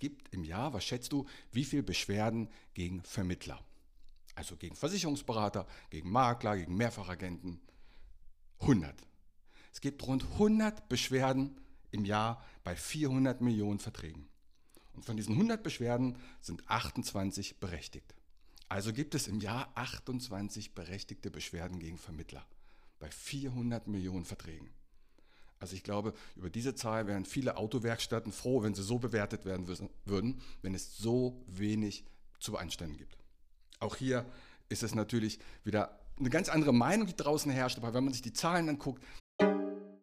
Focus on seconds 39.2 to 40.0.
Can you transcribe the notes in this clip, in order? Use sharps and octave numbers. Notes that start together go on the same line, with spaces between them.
G3 D4 G4 G#4 D#5